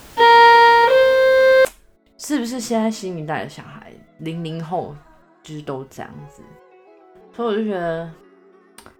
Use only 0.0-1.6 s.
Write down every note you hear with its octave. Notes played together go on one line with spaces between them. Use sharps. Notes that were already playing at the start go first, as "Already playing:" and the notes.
A#4
C5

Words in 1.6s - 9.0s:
是不是现在新一代的小孩，零零后就是都这样子，所以我就觉得